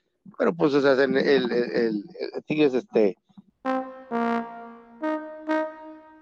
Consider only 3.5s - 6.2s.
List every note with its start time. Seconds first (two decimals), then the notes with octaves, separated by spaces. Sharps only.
3.65 C4
4.11 A#3
5.02 D#4
5.48 D#4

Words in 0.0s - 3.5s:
Pero pues, o sea, el, el, el, el Tigres este,